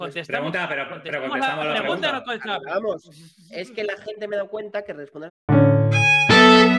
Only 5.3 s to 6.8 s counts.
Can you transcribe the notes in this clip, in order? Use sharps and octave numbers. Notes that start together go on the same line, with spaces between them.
A2 D3 C#4
G#5
F#3 B3 A4 E5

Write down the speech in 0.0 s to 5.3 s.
en Contestamos, Pregunta, pero- pero contestamos contestamos la pregunta o no pregunta. contestamos? Vamos, es que la gente me da cuenta que respondes